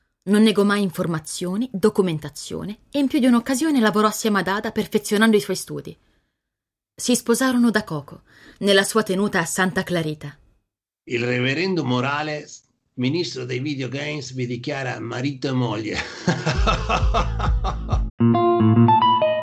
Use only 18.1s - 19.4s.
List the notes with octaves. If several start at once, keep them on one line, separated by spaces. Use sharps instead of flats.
A#2
F4
A2
A#2
A5
B5
D#5